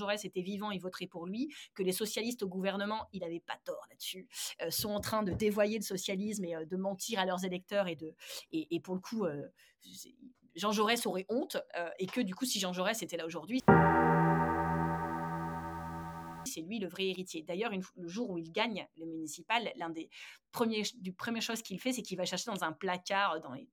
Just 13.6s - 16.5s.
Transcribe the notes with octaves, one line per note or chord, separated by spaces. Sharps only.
E2 G4 A#4 F6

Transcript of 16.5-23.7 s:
c'est lui le vrai héritier. D'ailleurs le jour où il gagne le municipal l'un des premiers du première chose qu'il fait c'est qu'il va chercher dans un placard dans les